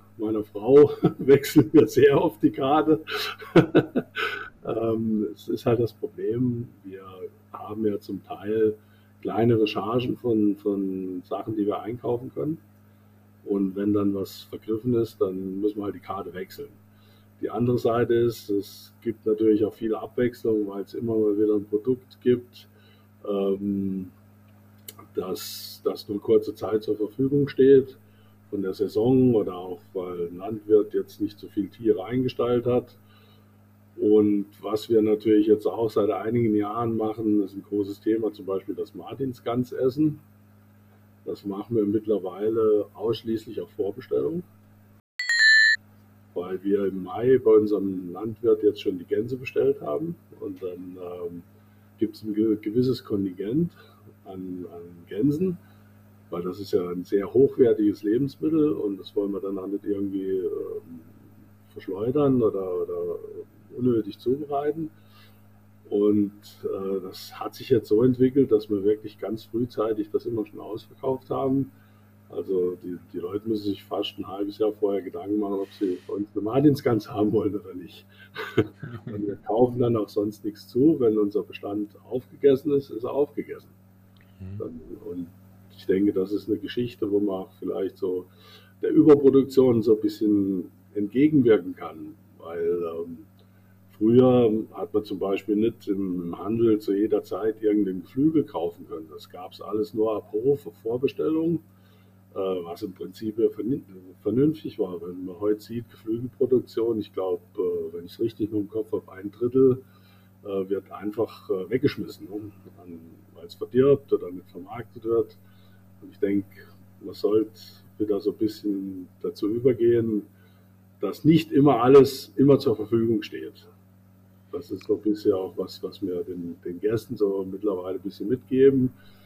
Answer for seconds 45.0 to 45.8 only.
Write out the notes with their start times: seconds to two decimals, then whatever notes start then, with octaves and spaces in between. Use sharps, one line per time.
45.19 B6
45.29 A#6
45.39 A6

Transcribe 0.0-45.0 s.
meiner Frau wechseln wir sehr oft die Karte. Ähm, es ist halt das Problem, wir haben ja zum Teil kleinere Chargen von, von Sachen, die wir einkaufen können. Und wenn dann was vergriffen ist, dann müssen wir halt die Karte wechseln. Die andere Seite ist, es gibt natürlich auch viele Abwechslung, weil es immer mal wieder ein Produkt gibt, ähm, das, das nur kurze Zeit zur Verfügung steht von der Saison oder auch weil ein Landwirt jetzt nicht so viel Tiere eingestellt hat Und was wir natürlich jetzt auch seit einigen Jahren machen, ist ein großes Thema, zum Beispiel das Martinsgansessen. Das machen wir mittlerweile ausschließlich auf Vorbestellung,